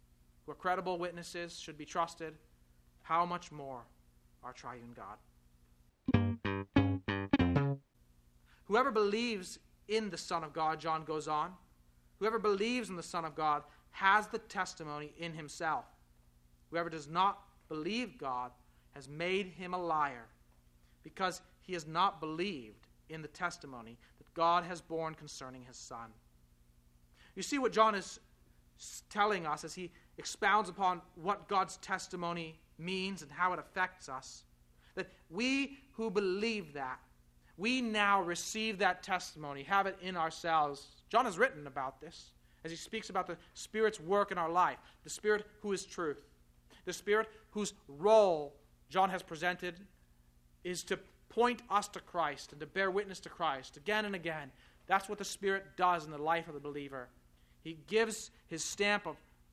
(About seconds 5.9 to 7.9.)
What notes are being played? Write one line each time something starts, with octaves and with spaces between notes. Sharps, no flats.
C4
G2 A#3
G2
G2 C#4
G2
C#4
F2 C4
C#3